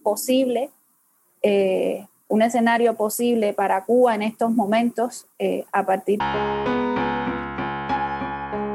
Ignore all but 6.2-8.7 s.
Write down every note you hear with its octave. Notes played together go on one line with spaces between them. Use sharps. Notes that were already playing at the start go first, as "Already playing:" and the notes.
Already playing: C#2 A#5
G#3
B3
C#2
C#2
C#2
C#2 G#5
C#2
G#3